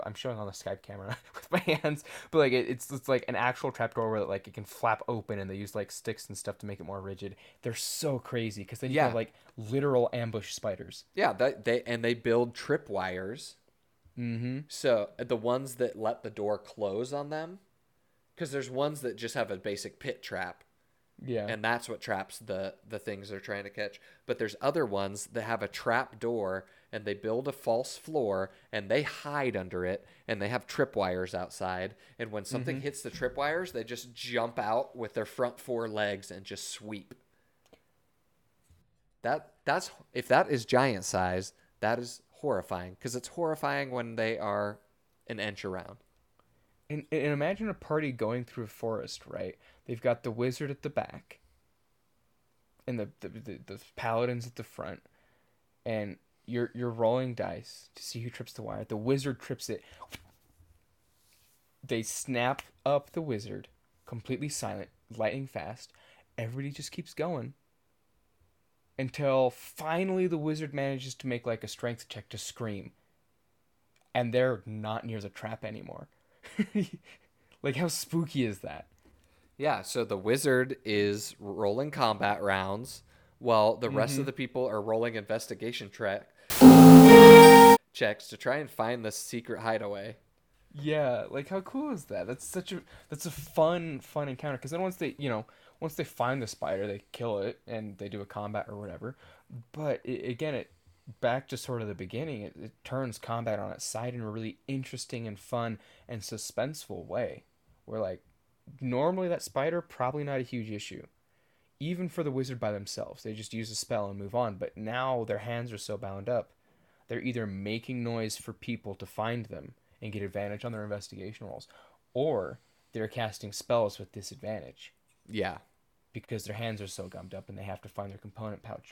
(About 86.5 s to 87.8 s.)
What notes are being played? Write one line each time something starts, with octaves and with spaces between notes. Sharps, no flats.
A1 E2 C4 A4
G#2 A#4
G5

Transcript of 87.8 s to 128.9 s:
checks to try and find the secret hideaway. Yeah, like how cool is that? That's such a that's a fun fun encounter because then once they you know once they find the spider they kill it and they do a combat or whatever. But it, again, it back to sort of the beginning. It, it turns combat on its side in a really interesting and fun and suspenseful way. Where like normally that spider probably not a huge issue, even for the wizard by themselves. They just use a spell and move on. But now their hands are so bound up, they're either making noise for people to find them and get advantage on their investigation rolls, or they're casting spells with disadvantage Yeah. Because their hands are so gummed up and they have to find their component pouch